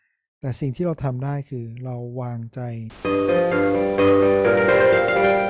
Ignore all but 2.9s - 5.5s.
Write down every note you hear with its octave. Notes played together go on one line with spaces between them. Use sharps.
G2 D#5
F3 D#5
G2 F5
G3
G2 D#5
G3
A#2 A#4
A#4
G3 C5
C5
A#2 F5
F5
G3
G5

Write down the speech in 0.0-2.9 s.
แต่สิ่งที่เราทำได้คือเราวางใจ